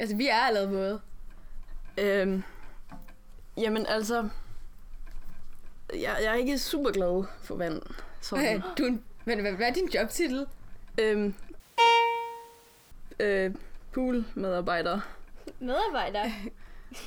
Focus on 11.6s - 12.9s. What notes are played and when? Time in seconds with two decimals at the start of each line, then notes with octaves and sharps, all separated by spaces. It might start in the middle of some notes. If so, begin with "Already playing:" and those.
11.79 A#4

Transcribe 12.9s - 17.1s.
øh, poolmedarbejder. Medarbejder.